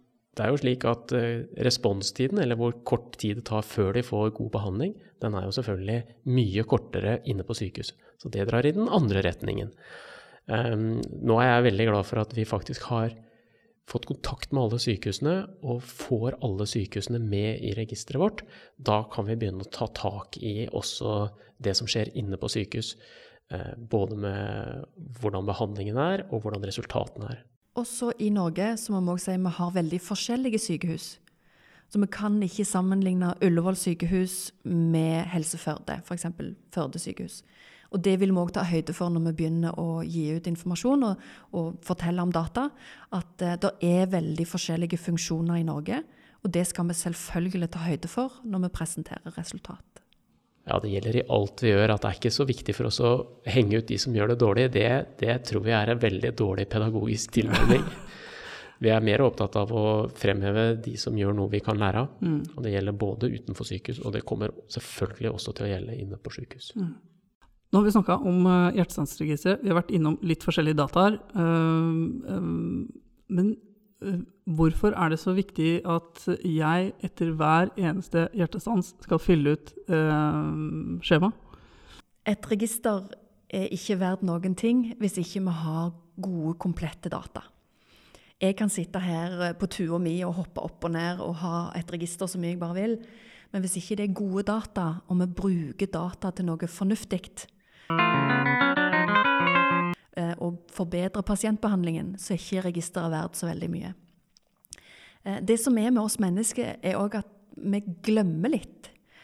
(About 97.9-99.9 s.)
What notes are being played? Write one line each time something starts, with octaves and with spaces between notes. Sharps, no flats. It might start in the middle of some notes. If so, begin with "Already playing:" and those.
Already playing: E3
A3 F4
C#3
B3
B3
F#3 C#4
F#3 D4
F3 D#4
G#3
C5
C#4 B4
F3
C#5
C#4 C5
F3